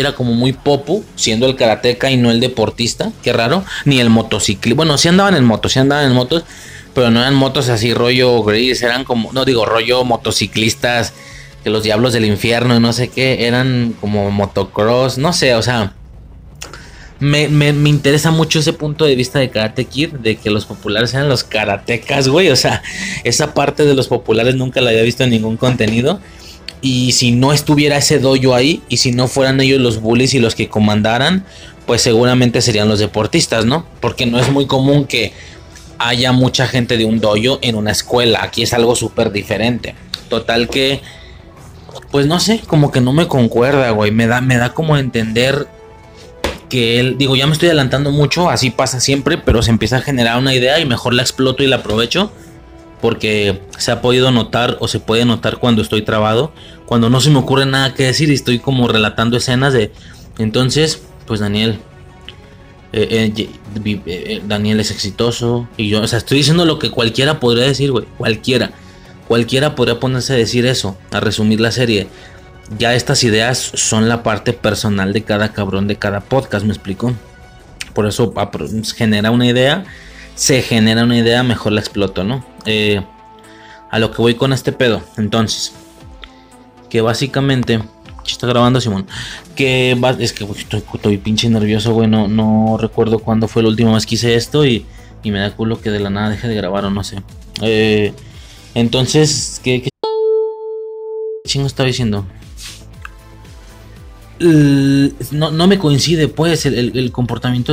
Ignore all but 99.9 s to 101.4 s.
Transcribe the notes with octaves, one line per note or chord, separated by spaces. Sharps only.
A4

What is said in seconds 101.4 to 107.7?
chingo estaba diciendo? No, me coincide, pues, el, comportamiento